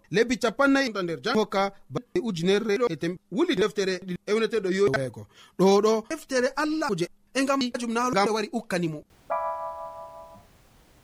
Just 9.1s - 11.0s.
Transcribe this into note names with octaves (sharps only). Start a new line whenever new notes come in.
D5 E5 F5 G#5 B5 D6